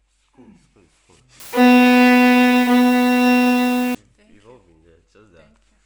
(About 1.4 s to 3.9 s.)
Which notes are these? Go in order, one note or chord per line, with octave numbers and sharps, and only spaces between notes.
B3
B3